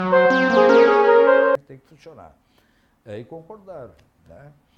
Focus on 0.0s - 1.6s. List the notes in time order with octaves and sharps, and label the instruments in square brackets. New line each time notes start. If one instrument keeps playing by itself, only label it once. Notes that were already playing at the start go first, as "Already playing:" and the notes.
Already playing: [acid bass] F#3
[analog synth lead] C5
[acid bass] C4
A#3
[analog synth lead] G#4
[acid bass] C#4 [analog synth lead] A#4
[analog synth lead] G#4
A#4
C5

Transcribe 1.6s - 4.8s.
que tem que funcionar. Aí concordaram. Né?